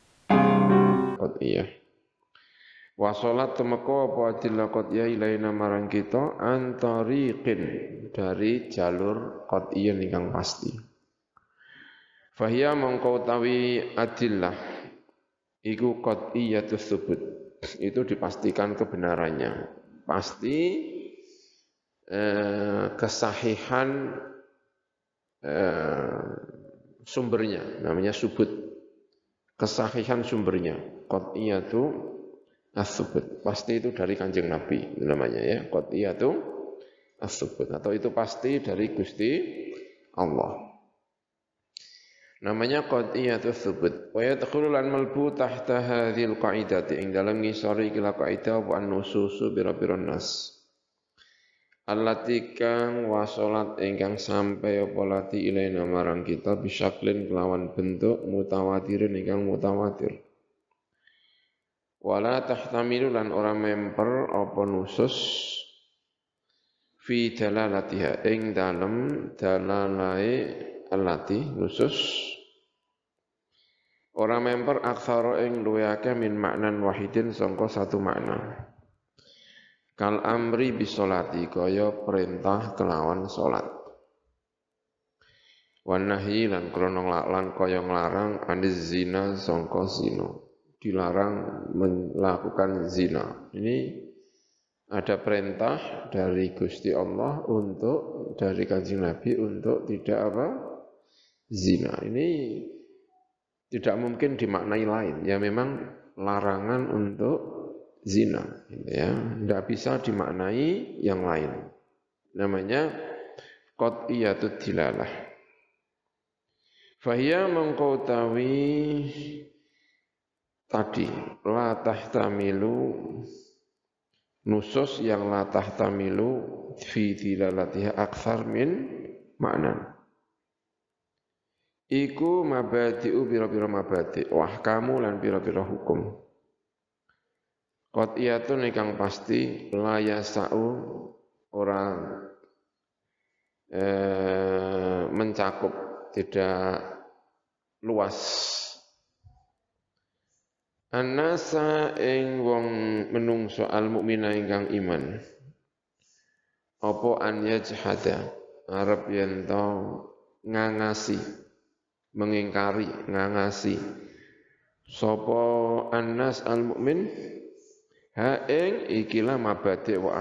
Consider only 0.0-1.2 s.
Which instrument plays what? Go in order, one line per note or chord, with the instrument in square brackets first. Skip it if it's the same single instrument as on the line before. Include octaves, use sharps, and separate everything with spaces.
[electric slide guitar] G2 C3 [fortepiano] G#4 F5
[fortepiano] G3 F#4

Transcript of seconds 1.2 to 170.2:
qat'iyah Wa salat temeko apa adillah qat'iyah ilaina marang kita antariqin dari jalur qat'iyah ingkang pasti. Fahia mongko tawi adillah iku qat'iyatus subut. Itu dipastikan kebenarannya. Pasti eh, kesahihan eh, sumbernya namanya subut. Kesahihan sumbernya. Qat'iyatu as-subut. Pasti itu dari kanjeng Nabi namanya ya. Qat'iyatu as-subut. Atau itu pasti dari Gusti Allah. Namanya qat'iyatu as-subut. Wa yadkhulu lan malbu tahta hadhil qa'idati ing dalam ngisori kila qaidah wa nususu bira-bira nas. Allati kang wasolat ingkang sampai apa lati ilaina kita bisaklin kelawan bentuk mutawatirin ingkang mutawatir wala tahtamilu lan ora memper apa nusus fi dalalatiha. Ing dalem dalalai alati nusus. Ora memper aksara ing luwe akeh min maknan wahidin sangka satu makna. Kal amri bisolati kaya perintah kelawan salat wan nahyi lan krana lan kaya nglarang aniz zina sangka zina dilarang melakukan zina. Ini ada perintah dari Gusti Allah untuk dari kanjeng Nabi untuk tidak apa zina. Ini tidak mungkin dimaknai lain. Ya memang larangan untuk zina, gitu ya. Tidak bisa dimaknai yang lain. Namanya qat'iyatud dilalah. Fahya mengkotawi tadi la tahtamilu nusus yang la tahtamilu fi dilalatiha akthar min makna. Iku mabadi'u bira-bira mabadi' wah kamu lan bira-bira hukum. Qat'iyatun ikang pasti la yasa'u orang eh, mencakup tidak luas Anasa ing wong menungso al mukmina ingkang iman. Apa an yajhada? Arep yen to ngangasi mengingkari ngangasi. Sapa annas al mukmin ha ing ikilah mabadi wa